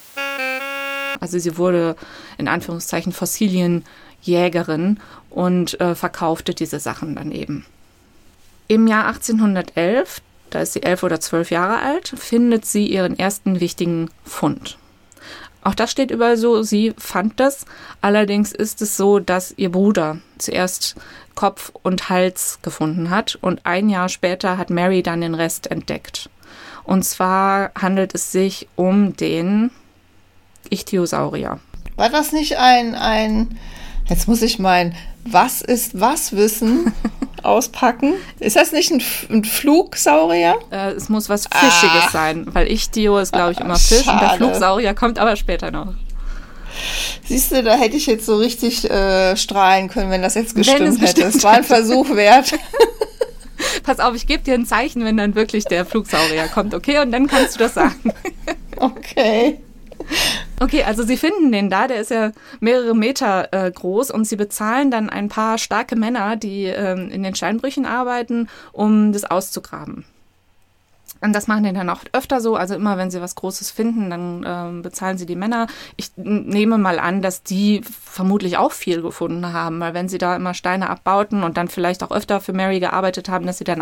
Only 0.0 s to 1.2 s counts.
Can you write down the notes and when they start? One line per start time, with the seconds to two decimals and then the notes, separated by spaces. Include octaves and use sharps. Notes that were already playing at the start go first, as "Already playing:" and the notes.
0.17 C#4
0.38 C4
0.60 C#4